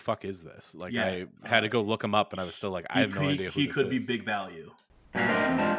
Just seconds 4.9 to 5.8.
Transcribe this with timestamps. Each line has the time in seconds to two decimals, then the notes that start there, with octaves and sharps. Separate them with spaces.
5.15 G2 A#2 F#3 C#4 F#4 F5
5.28 A3 D4 A#4 C5 D#5 G5
5.46 E2 C4
5.59 G3 G#3 D4 F4 A5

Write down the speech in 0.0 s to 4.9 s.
fuck is this?" Like, Yeah, I had to go look him up, and I was still like, "I have no idea who He this could be big value.